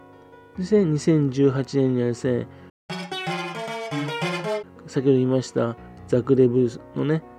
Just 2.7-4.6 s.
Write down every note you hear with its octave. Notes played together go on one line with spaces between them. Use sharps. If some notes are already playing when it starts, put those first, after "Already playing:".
F3
F#4
E3
A3
A3
C#3
A#4
E3
G#3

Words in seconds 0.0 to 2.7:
で、2018年にはですね、